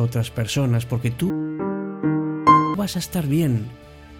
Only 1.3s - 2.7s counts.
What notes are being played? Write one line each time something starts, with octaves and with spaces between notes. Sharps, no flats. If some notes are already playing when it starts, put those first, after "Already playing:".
Already playing: D#3
G3
D#3
D#3 C6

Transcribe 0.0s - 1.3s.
otras personas porque tú